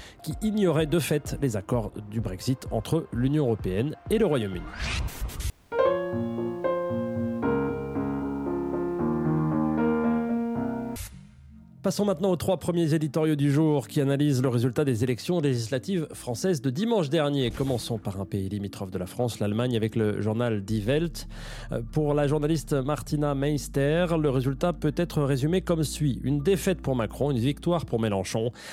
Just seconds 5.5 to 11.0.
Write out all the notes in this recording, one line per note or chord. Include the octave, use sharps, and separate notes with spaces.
A#4
C5
F3 C#5
A#2
F3
F3 C5
A#2
A#2
C#2 A#4
C#2
C#2
C#2
F3
F3
D#2
D#3
D#2
A#3 A#4
A#3
A#3
C2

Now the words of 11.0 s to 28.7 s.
Passons maintenant aux trois premiers éditoriaux du jour qui analysent le résultat des élections législatives françaises de dimanche dernier. Commençons par un pays limitrophe de la France, l'Allemagne, avec le journal Die Welt. Euh, pour la journaliste Martina Meister, le résultat peut être résumé comme suit. Une défaite pour Macron, une victoire pour Mélenchon.